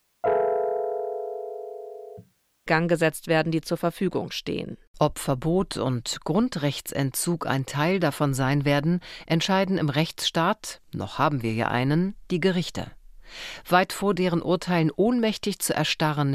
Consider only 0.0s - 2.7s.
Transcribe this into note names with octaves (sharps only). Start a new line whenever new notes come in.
G#4 A4 B4 E5 F5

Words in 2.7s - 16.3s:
Gang gesetzt werden, die zur Verfügung stehen. Ob Verbot und Grundrechtsentzug ein Teil davon sein werden, entscheiden im Rechtsstaat, noch haben wir ja einen, die Gerichte. Weit vor deren Urteilen ohnmächtig zu erstarren,